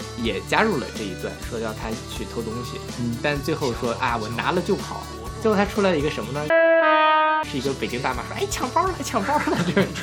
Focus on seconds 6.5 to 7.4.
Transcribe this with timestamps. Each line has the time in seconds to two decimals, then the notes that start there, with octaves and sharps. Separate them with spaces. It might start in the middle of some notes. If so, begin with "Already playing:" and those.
Already playing: E4
6.81 D#4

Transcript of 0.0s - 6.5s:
也加入了这一段，说要他去偷东西，嗯但最后说啊，我拿了就跑。最后他出来了一个什么呢？